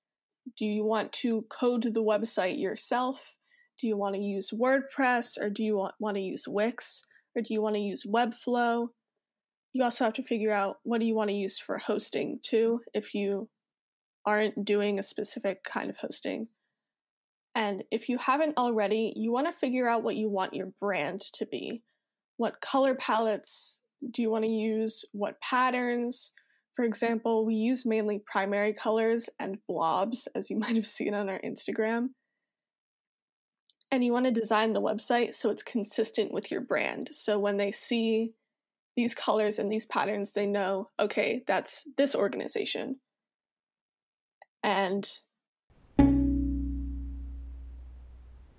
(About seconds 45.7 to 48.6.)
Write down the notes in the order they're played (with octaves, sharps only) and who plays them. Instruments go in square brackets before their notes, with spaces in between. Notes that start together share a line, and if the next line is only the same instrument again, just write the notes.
[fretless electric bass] B1 C#4